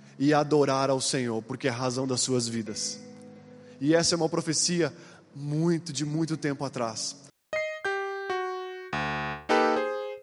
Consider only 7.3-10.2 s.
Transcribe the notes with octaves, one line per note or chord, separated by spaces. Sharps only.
D#5 C7
G4 G6
F#4
D2
A#3 D#4 G4 A4 B4 G5
G#4 C5